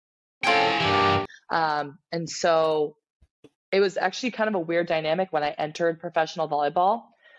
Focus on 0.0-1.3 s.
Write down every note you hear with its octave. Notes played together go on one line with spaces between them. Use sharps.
E3 C4 C#4 F4 G#4 A4 G5 G#5
G2 E3 A#3 D4 G4